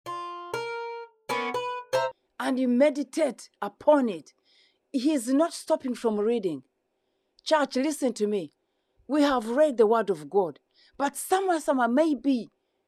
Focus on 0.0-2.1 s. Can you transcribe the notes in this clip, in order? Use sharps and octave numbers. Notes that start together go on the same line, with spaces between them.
F4
A#4
A#3 B3 C#4
B4
C5 E5 A#5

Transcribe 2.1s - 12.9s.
and you meditate upon it, he is not stopping from reading. Church, listen to me. We have read the word of God, but somewhere, somewhere, maybe